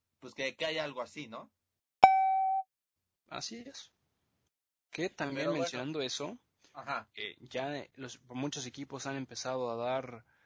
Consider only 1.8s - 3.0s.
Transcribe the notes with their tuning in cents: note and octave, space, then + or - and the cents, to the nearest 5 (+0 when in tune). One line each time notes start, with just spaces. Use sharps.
G5 -40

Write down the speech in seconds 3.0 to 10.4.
Así es. Que también mencionando eso, Ajá. Eh, ya los, muchos equipos han empezado a dar